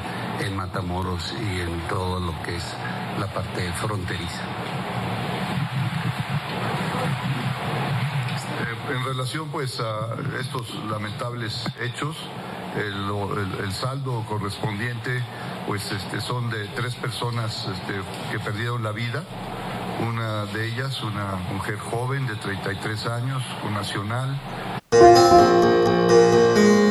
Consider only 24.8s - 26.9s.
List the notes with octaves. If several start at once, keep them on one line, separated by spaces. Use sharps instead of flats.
A#2
F4
C4
F4
A#1
A#1
A#1
A#2
A#1
G#3